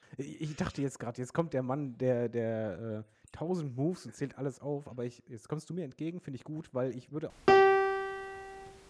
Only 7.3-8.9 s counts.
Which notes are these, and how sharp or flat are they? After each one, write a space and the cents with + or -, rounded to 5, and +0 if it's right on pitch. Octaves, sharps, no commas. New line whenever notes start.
G4 -20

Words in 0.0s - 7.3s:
Ich dachte jetzt gerade, jetzt kommt der Mann, der, der äh, 1000 Moves und zählt alles auf, aber ich, jetzt kommst du mir entgegen, finde ich gut, weil ich würde